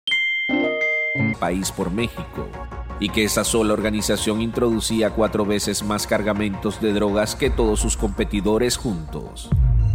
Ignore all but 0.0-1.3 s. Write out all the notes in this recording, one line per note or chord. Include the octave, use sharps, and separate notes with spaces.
C7 G7
C4 D4 F4
A#4 D#5
C7
A2 C#3